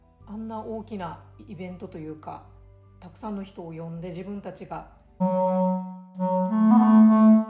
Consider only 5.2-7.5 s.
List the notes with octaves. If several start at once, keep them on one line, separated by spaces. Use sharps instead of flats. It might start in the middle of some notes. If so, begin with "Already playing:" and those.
Already playing: F#3
F#3
A3
B3
A3
A3